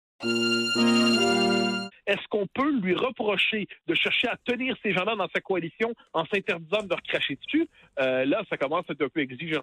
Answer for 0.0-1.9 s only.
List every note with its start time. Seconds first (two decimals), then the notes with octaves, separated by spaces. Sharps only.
0.24 A#2 F6
0.76 A#2 A#3 C4 D#5
1.16 G3 G4 F5